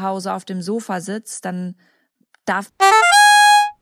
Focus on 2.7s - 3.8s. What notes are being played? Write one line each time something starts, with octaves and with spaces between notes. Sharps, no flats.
G4
A4
F5
G#5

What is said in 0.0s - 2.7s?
Hause auf dem Sofa sitzt, dann darf